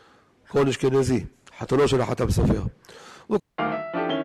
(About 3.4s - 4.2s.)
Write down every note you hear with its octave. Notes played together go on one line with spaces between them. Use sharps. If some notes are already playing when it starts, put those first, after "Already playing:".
D#1 D2 D#3 F5 D6 F6
E5
F3 D4 E4 G4 A4
D#3 C#4 E4 G7